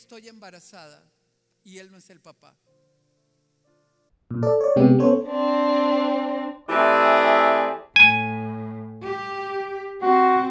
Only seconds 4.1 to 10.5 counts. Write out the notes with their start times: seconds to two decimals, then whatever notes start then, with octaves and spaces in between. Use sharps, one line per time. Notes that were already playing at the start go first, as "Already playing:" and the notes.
4.31 A#2
4.43 A4 D5
4.61 C#5 D5
4.76 C3 G#3 B3 G4
4.99 B3 C#4 A4 C5 C#5
5.24 C4 D4
6.69 E3 A3 C4 G4 G#4 D5
7.96 A2 G#5
9.03 G4
10.02 C4 F#4